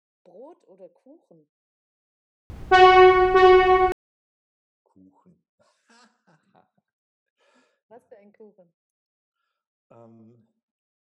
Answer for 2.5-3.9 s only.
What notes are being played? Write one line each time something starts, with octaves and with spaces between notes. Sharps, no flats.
F#4
F#4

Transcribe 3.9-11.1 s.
Kuchen. Was für ein Kuchen? ähm,